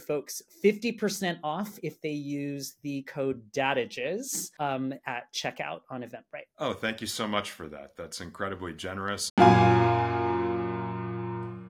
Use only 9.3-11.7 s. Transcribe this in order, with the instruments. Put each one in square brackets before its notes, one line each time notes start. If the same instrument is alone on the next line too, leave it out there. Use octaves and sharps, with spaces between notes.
[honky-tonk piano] F#2 A#2 F5 G#5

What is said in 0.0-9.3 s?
folks 50% off if they use the code DADAGES um, at checkout on Eventbrite. Oh, thank you so much for that. That's incredibly generous.